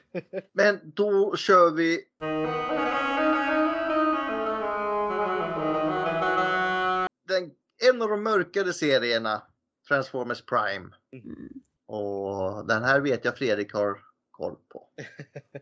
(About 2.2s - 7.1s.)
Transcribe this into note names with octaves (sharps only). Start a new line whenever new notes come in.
D#3
B3
D#4
C#4
B3
C#4
D#4
C#4
D#4
E4
D#4
C#4
A3
A3
G#3
F#3
G#3
F#3
E3
D#3
D#3
F#3
E3
F#3
F#3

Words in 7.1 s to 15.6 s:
den, en av de mörkare serierna, Transformers Prime. Och den här vet jag Fredrik har koll på.